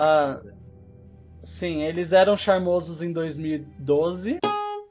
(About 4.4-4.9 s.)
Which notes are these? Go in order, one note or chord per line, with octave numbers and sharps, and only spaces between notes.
G#4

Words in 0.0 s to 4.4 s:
Ah, sim, eles eram charmosos em 2012.